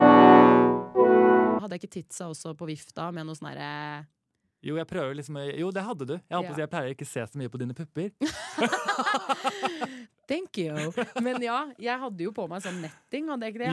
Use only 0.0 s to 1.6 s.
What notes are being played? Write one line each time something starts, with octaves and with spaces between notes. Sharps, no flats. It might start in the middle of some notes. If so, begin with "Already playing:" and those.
Already playing: E2 B2 F#3 D4 F#4
B1 A2 A3 F#4 B4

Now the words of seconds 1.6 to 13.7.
Hadde jeg ikke titsa også på vifta med noe sånn herre Jo, jeg prøver liksom Jo, det hadde du. Jeg, håper, Ja. jeg pleier ikke å se så mye på dine pupper. Thank you! Men ja, jeg hadde jo på meg sånn netting, hadde jeg ikke det?